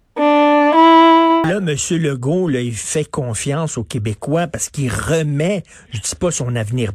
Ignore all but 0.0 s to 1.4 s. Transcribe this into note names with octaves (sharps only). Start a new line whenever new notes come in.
D4
E4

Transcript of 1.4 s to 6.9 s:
Mais là, M. Legault, là, il fait confiance aux Québécois parce qu'il remet, je dis pas son avenir